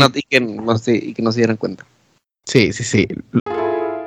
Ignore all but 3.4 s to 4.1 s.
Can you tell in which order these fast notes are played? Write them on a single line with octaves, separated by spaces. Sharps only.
G#4 F4 A4 E4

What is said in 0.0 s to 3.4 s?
No, y, que no, sí, y que no se dieran cuenta. Sí, sí, sí.